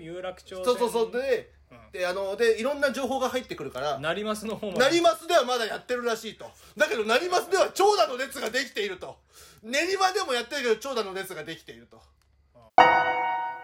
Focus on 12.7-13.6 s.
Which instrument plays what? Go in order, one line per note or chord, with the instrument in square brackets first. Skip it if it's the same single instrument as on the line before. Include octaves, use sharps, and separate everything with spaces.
[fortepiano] F#5 A#5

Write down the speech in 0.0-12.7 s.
有楽町そうそうそう。で、うんで、あの、で、いろんな情報が入ってくるから、成増の方ま成増ではまだやってるらしいと。だけど、成増では長蛇の列ができていると。練馬でもやってるけど、長蛇の列ができていると。